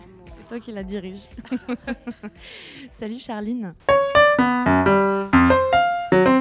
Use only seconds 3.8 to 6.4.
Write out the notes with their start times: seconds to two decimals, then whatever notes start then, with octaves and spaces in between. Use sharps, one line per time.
3.89 C#5
4.15 D5
4.39 B3
4.66 F#2
4.86 G3
5.33 F2
5.50 C5
5.73 F5
6.12 F#3
6.26 C4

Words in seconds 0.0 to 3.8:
C'est toi qui la dirige. Salut Charline.